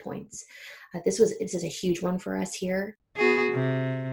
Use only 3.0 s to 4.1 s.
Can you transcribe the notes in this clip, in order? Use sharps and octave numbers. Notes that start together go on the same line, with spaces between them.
B3 F#4 G#4
C3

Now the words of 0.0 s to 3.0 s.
points. Uh, this was this is a huge one for us here.